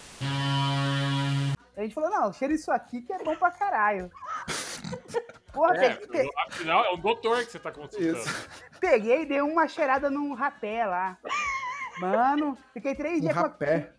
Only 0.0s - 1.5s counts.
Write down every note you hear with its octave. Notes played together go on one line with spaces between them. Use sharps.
C#3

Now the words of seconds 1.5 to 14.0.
A gente falou, não, cheira isso aqui que é bom pra caralho. Porra, É, peguei, pe- afinal, é um doutor que você tá consultando. Isso. peguei e dei uma cheirada num rapé lá. Mano, fiquei três Um dias com, a- rapé.